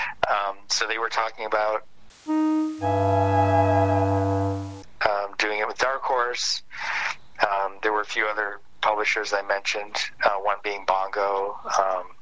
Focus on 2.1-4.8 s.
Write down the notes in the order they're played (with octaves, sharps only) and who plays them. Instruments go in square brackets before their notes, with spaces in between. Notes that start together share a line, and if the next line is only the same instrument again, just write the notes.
[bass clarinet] D#4
[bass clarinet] G2 [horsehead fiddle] E5 G#5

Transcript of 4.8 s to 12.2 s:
um, doing it with Dark Horse. Um, there were a few other publishers I mentioned, uh, one being Bongo, um,